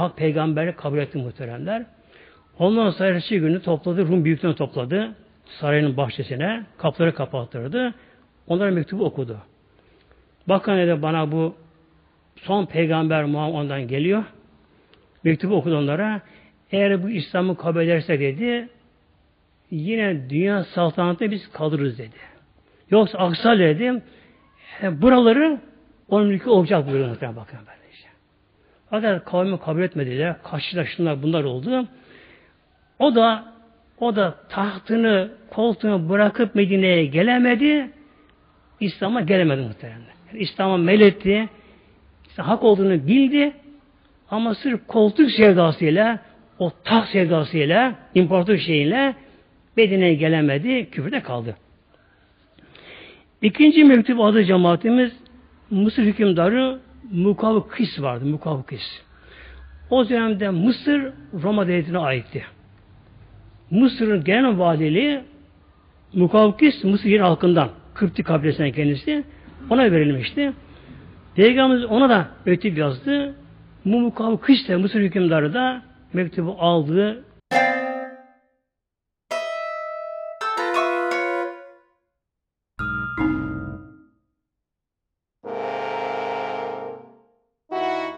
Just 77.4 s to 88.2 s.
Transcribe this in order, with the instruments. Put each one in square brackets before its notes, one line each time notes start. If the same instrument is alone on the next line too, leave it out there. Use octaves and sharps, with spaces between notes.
[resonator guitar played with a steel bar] B3 C4 D5 F5 G5
[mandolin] D#5 E5
A4 G5 E6
[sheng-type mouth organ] F4 B4 [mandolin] A4 A#5
[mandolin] E5 C#6 D#6
C#5
[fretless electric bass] B1 G#2 [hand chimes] D#6 F6
[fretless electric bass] F#1 C2 A2 [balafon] C4 D4 D#4
[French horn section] G#2 C3 A#3 A4 A#4
D#2 D#4 E4 F#4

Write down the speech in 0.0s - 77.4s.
hak peygamberi kabul etti muhteremler. Ondan sonra ertesi günü topladı, Rum büyüklerini topladı. Sarayının bahçesine, kapıları kapattırdı. Onlara mektubu okudu. Bakın dedi bana bu son peygamber Muhammed ondan geliyor. Mektubu okudu onlara. Eğer bu İslam'ı kabul ederse dedi yine dünya saltanatı biz kalırız dedi. Yoksa aksal dedim buraları onun mülkü olacak buyuruyor muhtemelen bakın böyle işte. Fakat kavmi kabul etmediler. Kaçtılar şunlar bunlar oldu. O da o da tahtını, koltuğunu bırakıp Medine'ye gelemedi. İslam'a gelemedi muhtemelen. Yani İslam'a meletti. İşte hak olduğunu bildi. Ama sırf koltuk sevdasıyla, o taht sevdasıyla, imparator şeyiyle Medine'ye gelemedi. Küfürde kaldı. İkinci mektup adı cemaatimiz Mısır hükümdarı Mukavkis vardı. Mukavkis. O dönemde Mısır Roma devletine aitti. Mısır'ın genel valiliği Mukavkis Mısır yer halkından. Kıpti kabilesinden kendisi. Ona verilmişti. Peygamberimiz ona da mektup yazdı. Mukavkis de Mısır hükümdarı da mektubu aldı,